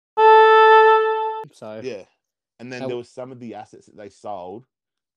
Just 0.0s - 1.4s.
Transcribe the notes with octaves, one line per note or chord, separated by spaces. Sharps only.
A4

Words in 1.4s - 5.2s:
So Yeah, and then there was some of the assets that they sold,